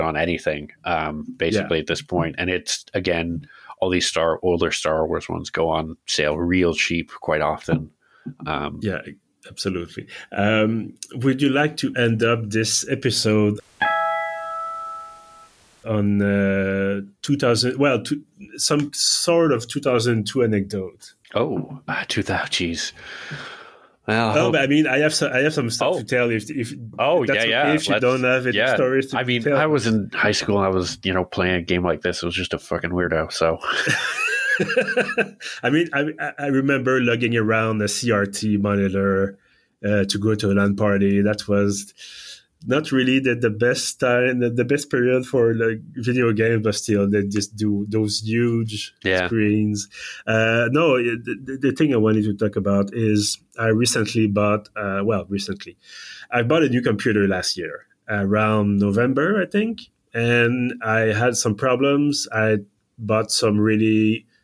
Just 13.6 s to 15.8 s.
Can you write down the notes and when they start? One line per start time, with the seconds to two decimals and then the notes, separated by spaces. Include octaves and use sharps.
13.82 E5 G#5